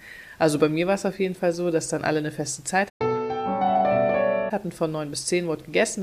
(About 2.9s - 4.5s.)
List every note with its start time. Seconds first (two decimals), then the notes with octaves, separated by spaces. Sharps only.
3.01 B2 A4
3.30 G5
3.45 G3 C#4
3.61 F#5
3.68 E5
3.75 F#5
3.85 D5
3.91 B2 E5
4.09 D5
4.14 C#5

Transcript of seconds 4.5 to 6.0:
hatten. Von neun bis zehn wurde gegessen.